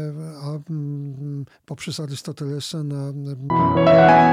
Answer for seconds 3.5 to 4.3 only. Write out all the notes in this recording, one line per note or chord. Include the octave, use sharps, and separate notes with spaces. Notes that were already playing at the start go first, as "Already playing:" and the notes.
Already playing: B2 E3 B5
F#2
E3 C#5
E5
E3
F#5
B3 G#5